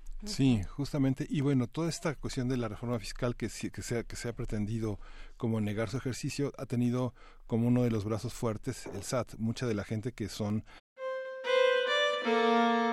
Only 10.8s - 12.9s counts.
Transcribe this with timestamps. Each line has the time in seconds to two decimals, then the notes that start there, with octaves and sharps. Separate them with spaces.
10.98 C5
11.44 B4 C5
11.87 D5
12.24 A#3 A4